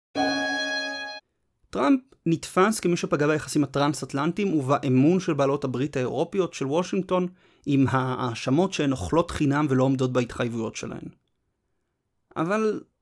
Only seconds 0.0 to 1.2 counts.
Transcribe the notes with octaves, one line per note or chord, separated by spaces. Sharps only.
C#4 D#5 F#5 G#5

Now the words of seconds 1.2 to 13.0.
טראמפ נתפס כמי שפגע ביחסים הטרנס-אטלנטיים ובאמון של בעלות הברית האירופיות של וושינגטון עם ההאשמות שהן אוכלות חינם ולא עומדות בהתחייבויות שלהן. אבל